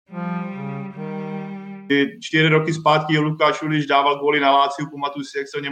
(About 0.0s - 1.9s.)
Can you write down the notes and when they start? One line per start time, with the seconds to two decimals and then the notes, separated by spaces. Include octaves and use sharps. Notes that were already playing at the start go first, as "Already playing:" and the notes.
0.11 F3 G3
0.52 C#3
0.94 D#3 G3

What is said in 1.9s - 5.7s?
Čtyři roky zpátky Lukáš Uliš dával góly na Láciu, pamatuju si, jak se o něm